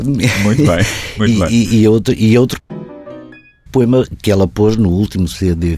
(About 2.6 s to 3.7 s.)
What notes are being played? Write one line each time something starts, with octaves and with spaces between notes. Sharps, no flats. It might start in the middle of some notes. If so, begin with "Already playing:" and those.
F2 D3 E3 F#3 G#3 B3
D4
B2 C4 D#4 D5
G#6 D#7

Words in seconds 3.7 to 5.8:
poema que ela pôs no último CD